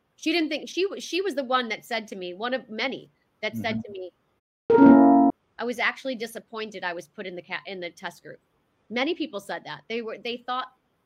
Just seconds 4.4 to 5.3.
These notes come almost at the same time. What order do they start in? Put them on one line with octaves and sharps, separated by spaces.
A#4 A4 C#4 E4 A#3